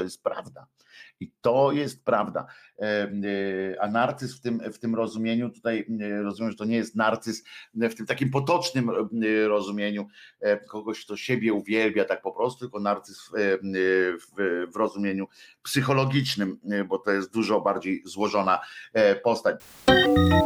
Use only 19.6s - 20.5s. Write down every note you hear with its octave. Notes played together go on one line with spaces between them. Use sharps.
C4 F#4 G6 A#6
D4 B4 F#5
F2 D#6 A#6
E4 D#5 A5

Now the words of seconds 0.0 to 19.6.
jest prawda. I to jest prawda. E, e, a narcyz w tym, w tym rozumieniu, tutaj rozumiem, że to nie jest narcyz w tym takim potocznym rozumieniu kogoś, kto siebie uwielbia tak po prostu, tylko narcyz w, w, w rozumieniu psychologicznym, bo to jest dużo bardziej złożona postać.